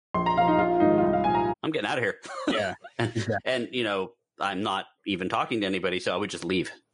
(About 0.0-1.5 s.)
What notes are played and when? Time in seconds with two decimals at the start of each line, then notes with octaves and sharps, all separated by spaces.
0.14 A#1 C6
0.26 A#5
0.37 A#2 F3 F5
0.48 D#4
0.58 A#1 F4
0.80 G#2 D#3 D#4
0.98 F4
1.02 C2 D#4
1.13 F5
1.24 A#2 F3 G#5
1.35 A#5